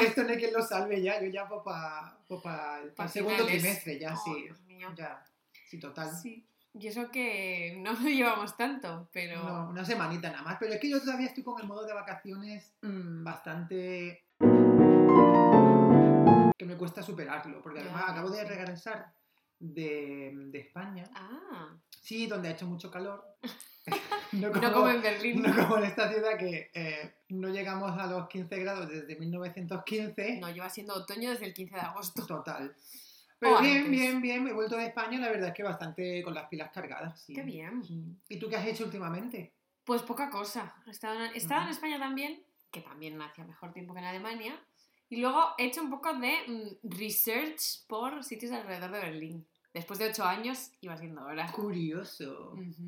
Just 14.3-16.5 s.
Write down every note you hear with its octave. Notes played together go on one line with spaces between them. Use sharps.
A#2 F#3 B3 D#4
D#3 F#3 B3
C6
F3 A#3 D4 F4 B5
A#5
C#3 F#3 A3 C4 A5
D3 G3 B3 E4
A#2 F3 A3 G#5